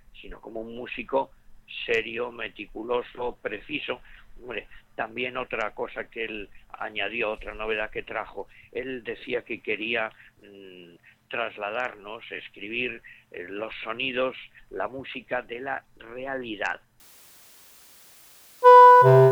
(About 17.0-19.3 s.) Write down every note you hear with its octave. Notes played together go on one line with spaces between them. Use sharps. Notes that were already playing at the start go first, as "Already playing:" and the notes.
B4
C3